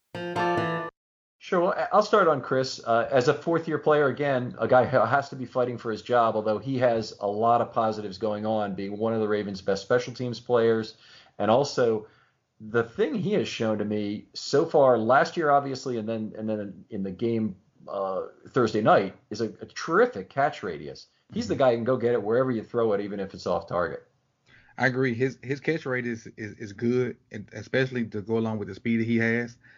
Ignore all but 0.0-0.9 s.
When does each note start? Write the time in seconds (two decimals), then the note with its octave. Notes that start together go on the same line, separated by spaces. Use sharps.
0.15 F3
0.35 F3 F4 A4 D5
0.57 E3